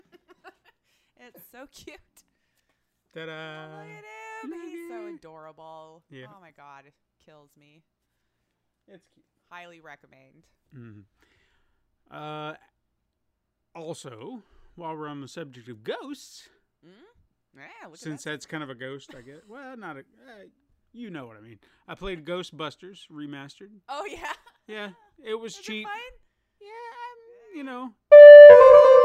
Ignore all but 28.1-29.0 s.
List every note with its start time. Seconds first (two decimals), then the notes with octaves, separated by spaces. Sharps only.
28.12 D5
28.49 B4
28.60 C5
28.73 D5
28.85 C5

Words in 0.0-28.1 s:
it's so cute. Ta-da! Look at him. He's so adorable. Yeah. Oh my god, kills me. It's cute. Highly recommend. Uh, also, while we're on the subject of ghosts, Yeah, look since at that. that's kind of a ghost, I guess. Well, not a. Uh, you know what I mean. I played Ghostbusters remastered. Oh yeah. Yeah, it was Is it cheap. fun? Yeah, I'm, you know,